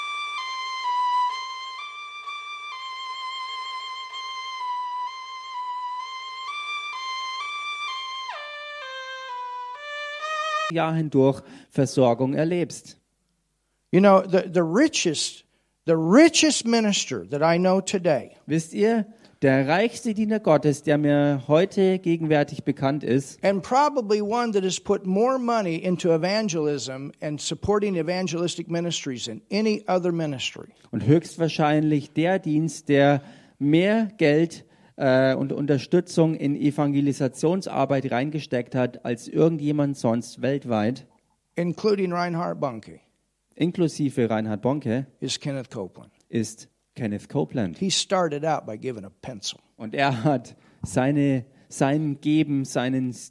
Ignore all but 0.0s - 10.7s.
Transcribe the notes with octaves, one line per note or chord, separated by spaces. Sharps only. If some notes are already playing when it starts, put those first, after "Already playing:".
Already playing: D6
C6
B5
C6
D6
D6
C6
C6
B5
C6
B5
C6
D6
C6
D6
C6
D5
C5
B4
D5
D#5